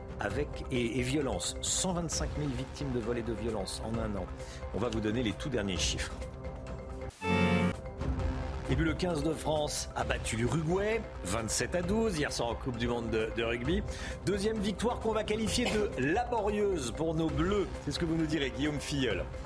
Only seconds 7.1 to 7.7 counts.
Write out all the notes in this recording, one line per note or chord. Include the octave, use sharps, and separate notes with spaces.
F#2 C#3 F3 A#3 A4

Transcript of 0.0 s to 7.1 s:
avec et, violences. 125 000 victimes de vols et de violences en un an. On va vous donner les tout derniers chiffres.